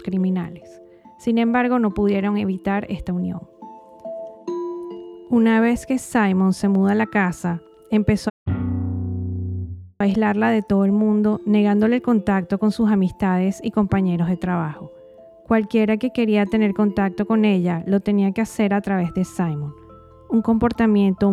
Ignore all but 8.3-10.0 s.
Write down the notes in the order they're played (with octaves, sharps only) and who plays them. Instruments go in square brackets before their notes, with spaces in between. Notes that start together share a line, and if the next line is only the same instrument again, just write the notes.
[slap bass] F#2 B3 C#4